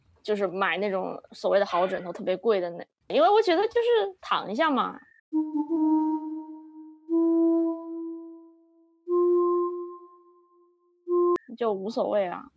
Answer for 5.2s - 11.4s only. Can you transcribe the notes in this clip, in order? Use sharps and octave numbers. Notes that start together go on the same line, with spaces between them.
D#4
D4
E4
D#4
E4
F4
F4